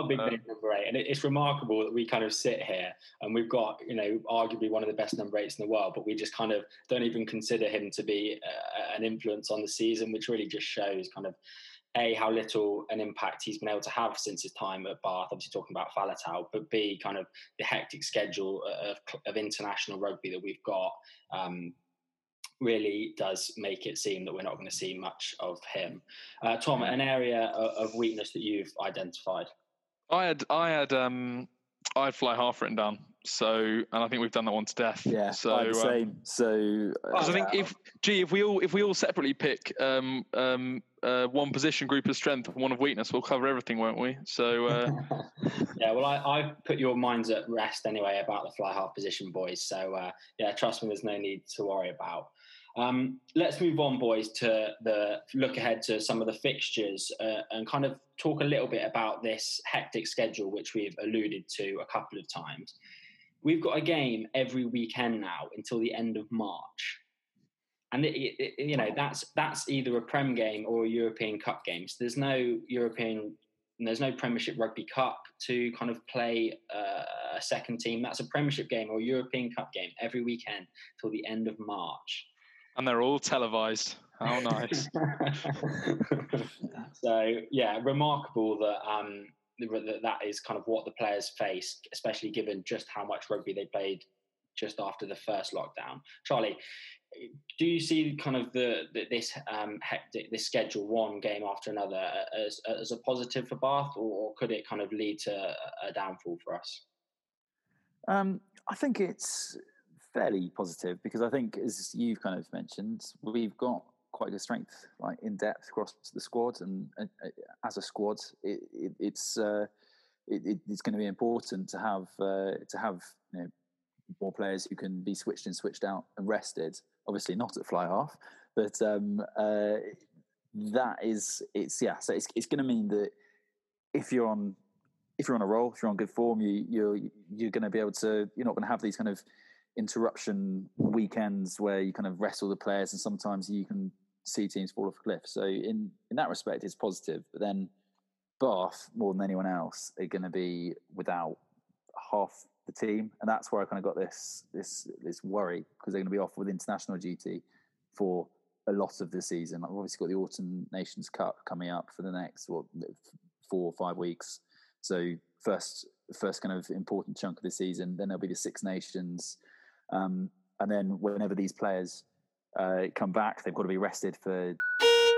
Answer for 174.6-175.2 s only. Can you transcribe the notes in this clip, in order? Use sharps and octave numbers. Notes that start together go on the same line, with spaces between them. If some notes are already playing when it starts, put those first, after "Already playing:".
Already playing: F#6
A#4